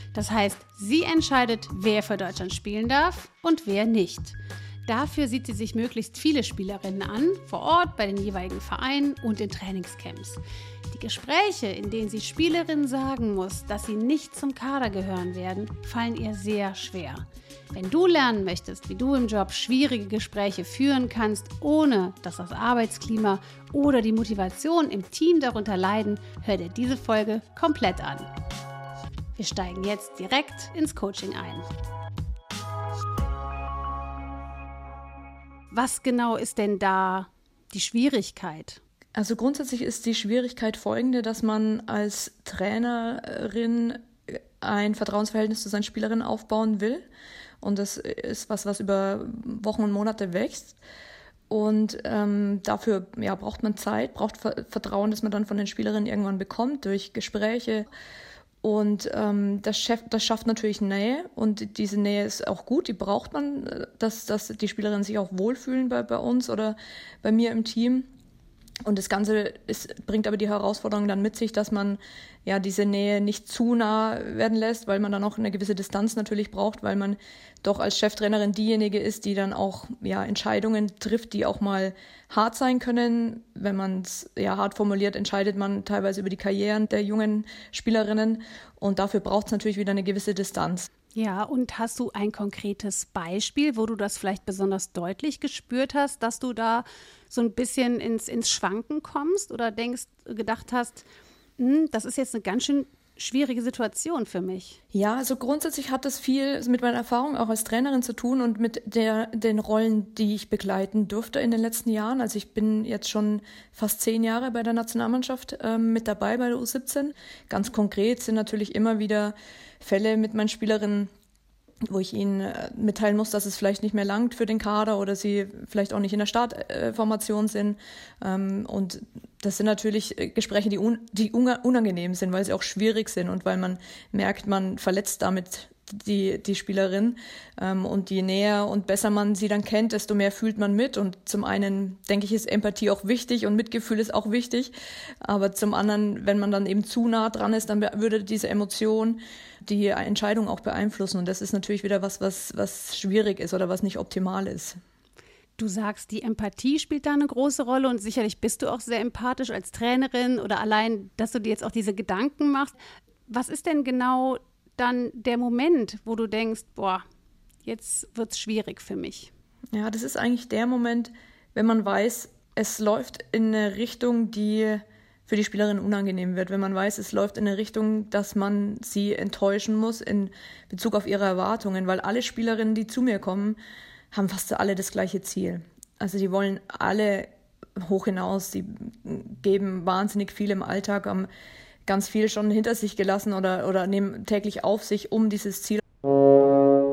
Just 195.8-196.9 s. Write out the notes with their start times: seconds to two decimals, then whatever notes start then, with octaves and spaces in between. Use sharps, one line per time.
196.04 C#3
196.40 C#3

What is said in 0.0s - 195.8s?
Das heißt, sie entscheidet, wer für Deutschland spielen darf und wer nicht. Dafür sieht sie sich möglichst viele Spielerinnen an, vor Ort, bei den jeweiligen Vereinen und in Trainingscamps. Die Gespräche, in denen sie Spielerinnen sagen muss, dass sie nicht zum Kader gehören werden, fallen ihr sehr schwer. Wenn du lernen möchtest, wie du im Job schwierige Gespräche führen kannst, ohne dass das Arbeitsklima oder die Motivation im Team darunter leiden, hör dir diese Folge komplett an. Wir steigen jetzt direkt ins Coaching ein. Was genau ist denn da die Schwierigkeit? Also grundsätzlich ist die Schwierigkeit folgende, dass man als Trainerin ein Vertrauensverhältnis zu seinen Spielerinnen aufbauen will. Und das ist was, was über Wochen und Monate wächst. Und ähm, dafür ja, braucht man Zeit, braucht Vertrauen, das man dann von den Spielerinnen irgendwann bekommt durch Gespräche und ähm, das, Chef, das schafft natürlich Nähe und diese Nähe ist auch gut, die braucht man, äh, dass, dass die Spielerinnen sich auch wohlfühlen bei, bei uns oder bei mir im Team. Und das Ganze ist, bringt aber die Herausforderung dann mit sich, dass man ja diese Nähe nicht zu nah werden lässt, weil man dann auch eine gewisse Distanz natürlich braucht, weil man doch als Cheftrainerin diejenige ist, die dann auch ja Entscheidungen trifft, die auch mal hart sein können. Wenn man es ja hart formuliert, entscheidet man teilweise über die Karrieren der jungen Spielerinnen und dafür braucht es natürlich wieder eine gewisse Distanz. Ja, und hast du ein konkretes Beispiel, wo du das vielleicht besonders deutlich gespürt hast, dass du da so ein bisschen ins, ins Schwanken kommst oder denkst, gedacht hast, hm, das ist jetzt eine ganz schön schwierige Situation für mich. Ja, also grundsätzlich hat das viel mit meiner Erfahrung auch als Trainerin zu tun und mit der, den Rollen, die ich begleiten durfte in den letzten Jahren. Also ich bin jetzt schon fast zehn Jahre bei der Nationalmannschaft ähm, mit dabei bei der U17. Ganz konkret sind natürlich immer wieder Fälle mit meinen Spielerinnen, wo ich ihnen äh, mitteilen muss, dass es vielleicht nicht mehr langt für den Kader oder sie vielleicht auch nicht in der Startformation sind. Ähm, und das sind natürlich äh, Gespräche, die, un die unangenehm sind, weil sie auch schwierig sind und weil man merkt, man verletzt damit die, die Spielerin. Ähm, und je näher und besser man sie dann kennt, desto mehr fühlt man mit. Und zum einen, denke ich, ist Empathie auch wichtig und Mitgefühl ist auch wichtig. Aber zum anderen, wenn man dann eben zu nah dran ist, dann würde diese Emotion die Entscheidung auch beeinflussen. Und das ist natürlich wieder was, was, was schwierig ist oder was nicht optimal ist. Du sagst, die Empathie spielt da eine große Rolle und sicherlich bist du auch sehr empathisch als Trainerin oder allein, dass du dir jetzt auch diese Gedanken machst. Was ist denn genau dann der Moment, wo du denkst, boah, jetzt wird es schwierig für mich? Ja, das ist eigentlich der Moment, wenn man weiß, es läuft in eine Richtung, die für die Spielerin unangenehm wird, wenn man weiß, es läuft in eine Richtung, dass man sie enttäuschen muss in Bezug auf ihre Erwartungen, weil alle Spielerinnen, die zu mir kommen, haben fast alle das gleiche Ziel. Also die wollen alle hoch hinaus, sie geben wahnsinnig viel im Alltag, haben ganz viel schon hinter sich gelassen oder, oder nehmen täglich auf sich, um dieses Ziel